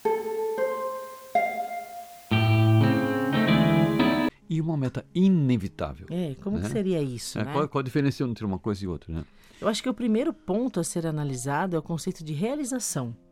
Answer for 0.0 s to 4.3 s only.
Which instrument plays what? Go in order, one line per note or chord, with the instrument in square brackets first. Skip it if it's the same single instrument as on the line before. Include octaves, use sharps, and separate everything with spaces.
[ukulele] A4
C5
F5
[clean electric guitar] A2 G4
C#3 C4
A3 A#3 C4 D#4
D2 E3 G#3 E4 G#4 D5
B3 D#4 E4 G#4 C#5 D5